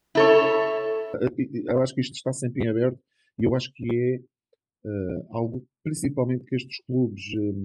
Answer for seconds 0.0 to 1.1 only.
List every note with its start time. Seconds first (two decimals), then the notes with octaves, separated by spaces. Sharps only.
0.15 E4 A4 C#5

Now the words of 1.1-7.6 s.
Eu acho que isto está sempre em aberto e eu acho que é algo, principalmente que estes clubes